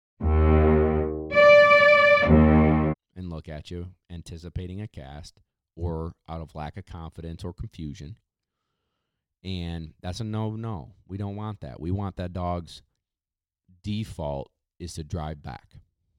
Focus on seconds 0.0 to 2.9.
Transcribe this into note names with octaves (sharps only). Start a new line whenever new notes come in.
D#2
D5
D#2